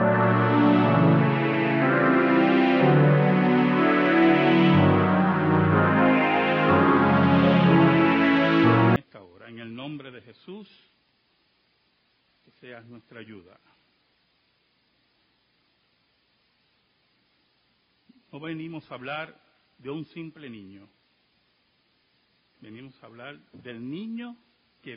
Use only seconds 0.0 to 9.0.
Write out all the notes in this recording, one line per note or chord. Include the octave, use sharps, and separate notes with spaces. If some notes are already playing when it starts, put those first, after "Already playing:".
Already playing: A#2 F#3 A3 D4
C#3 E3 A3
E3 G3 C4 F4
D3 F#3 B3
D3 F#3 B3 E4
G2 D#3 F#3
D#3 G#3 C4 F4
F#2 C#3 F3 G#3 C#4
E3 A3 C#4 E4
A#2 F#3 A#3 C#4